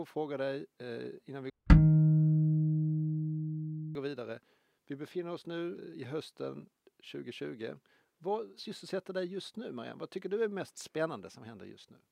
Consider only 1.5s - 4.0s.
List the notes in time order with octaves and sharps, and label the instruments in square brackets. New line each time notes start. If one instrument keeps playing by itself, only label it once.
[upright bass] D#3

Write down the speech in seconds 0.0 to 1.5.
att fråga dig eh, innan vi